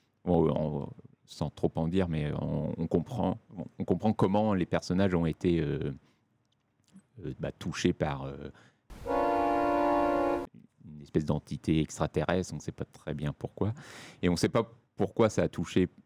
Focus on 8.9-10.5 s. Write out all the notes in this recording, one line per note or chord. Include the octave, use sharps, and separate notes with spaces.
C#4 D4 F4 A#4 B4 C#5